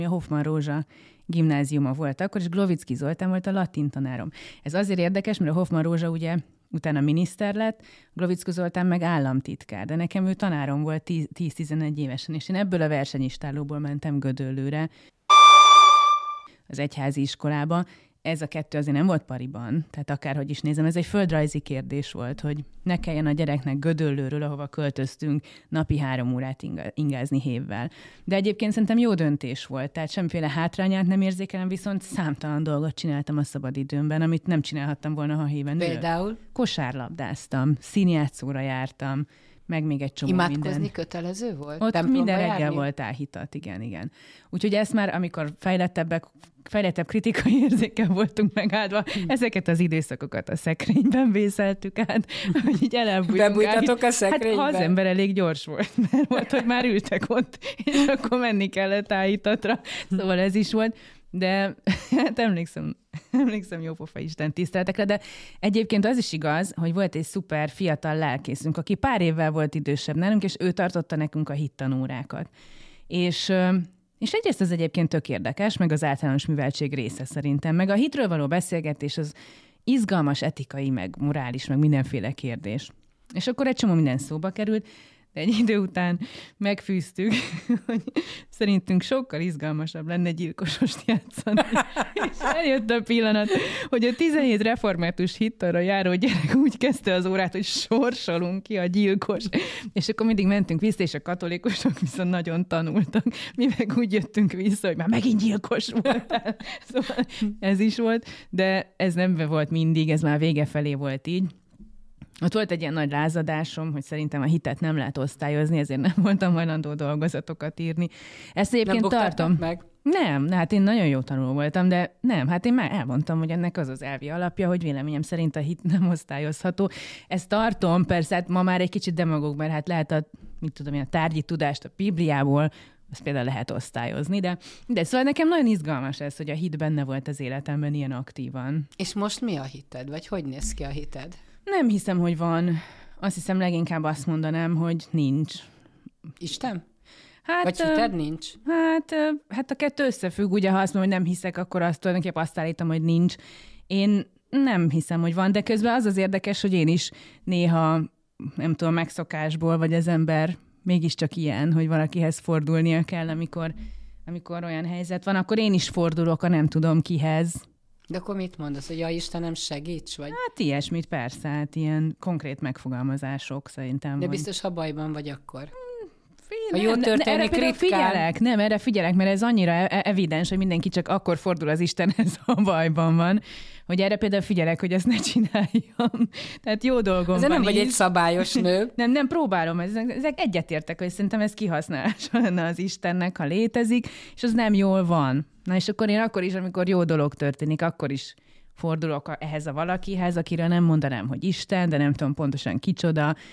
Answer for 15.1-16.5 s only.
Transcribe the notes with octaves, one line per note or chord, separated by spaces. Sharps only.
D6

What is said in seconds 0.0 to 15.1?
a Hoffman Rózsa gimnáziuma volt akkor, és Glovicki Zoltán volt a latin tanárom. Ez azért érdekes, mert a Hoffman Rózsa ugye utána miniszter lett, Glovicki Zoltán meg államtitkár, de nekem ő tanárom volt 10 10-11 évesen, és én ebből a versenyistálóból mentem Gödöllőre,